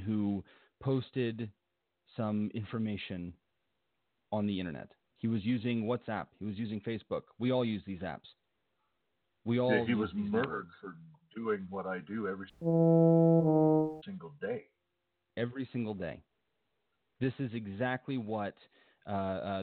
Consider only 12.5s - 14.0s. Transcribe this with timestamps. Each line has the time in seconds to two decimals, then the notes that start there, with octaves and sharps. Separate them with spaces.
12.63 E3
13.42 D#3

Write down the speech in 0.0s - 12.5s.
who posted some information on the internet. He was using WhatsApp. He was using Facebook. We all use these apps. We all. Yeah, he was murdered for doing what I do every